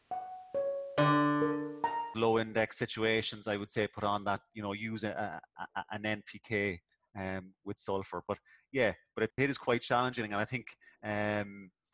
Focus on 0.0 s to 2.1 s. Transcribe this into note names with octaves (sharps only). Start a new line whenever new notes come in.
F#5
C#5
D3 D5
A#4
A#5